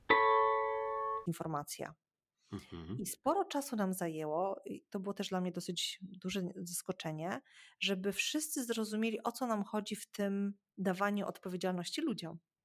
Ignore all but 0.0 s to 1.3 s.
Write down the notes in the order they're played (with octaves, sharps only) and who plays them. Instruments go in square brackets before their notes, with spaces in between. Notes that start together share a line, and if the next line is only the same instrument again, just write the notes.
[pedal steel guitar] A4 C#5 B5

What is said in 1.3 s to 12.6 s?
informacja. Mhm. I sporo czasu nam zajęło, i to było też dla mnie dosyć duże zaskoczenie, żeby wszyscy zrozumieli, o co nam chodzi w tym dawaniu odpowiedzialności ludziom.